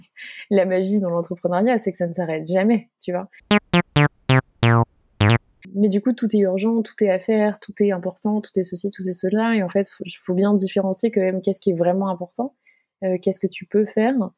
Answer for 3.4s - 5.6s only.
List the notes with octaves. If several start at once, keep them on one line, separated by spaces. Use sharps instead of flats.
G#3
F3
D3
C3
A#2
G#2
A#2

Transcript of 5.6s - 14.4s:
Mais du coup, tout est urgent, tout est à faire, tout est important, tout est ceci, tout est cela. Et en fait, il faut, bien différencier quand même qu'est-ce qui est vraiment important, qu'est-ce que tu peux faire.